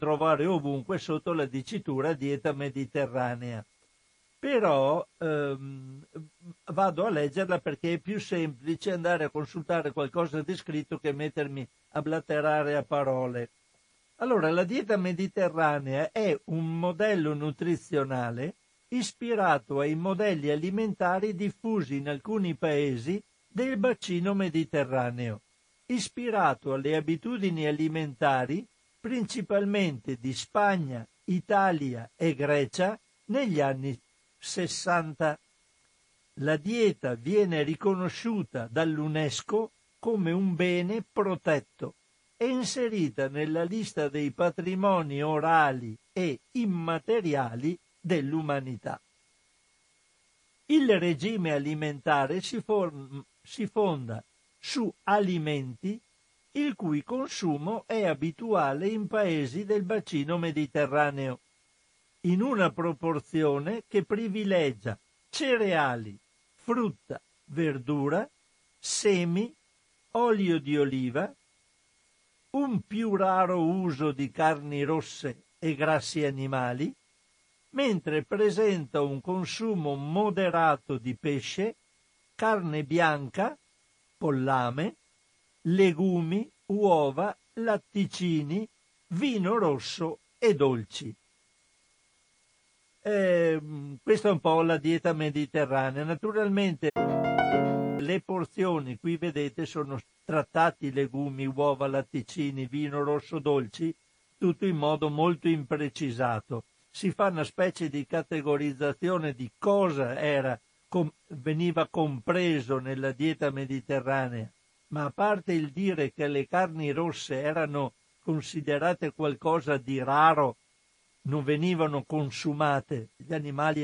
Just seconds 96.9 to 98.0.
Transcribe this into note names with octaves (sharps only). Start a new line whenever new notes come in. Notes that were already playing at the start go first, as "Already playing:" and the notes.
C#3 F3 A#3 F5
E5
F5
F#5
C#3 F#3 A3 F5